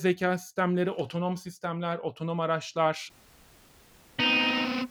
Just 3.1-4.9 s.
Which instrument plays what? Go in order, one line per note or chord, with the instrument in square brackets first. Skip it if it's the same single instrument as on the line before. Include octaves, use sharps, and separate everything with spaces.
[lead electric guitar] B3 C4 [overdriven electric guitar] D#4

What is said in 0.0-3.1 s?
zeka sistemleri, otonom sistemler, otonom araçlar,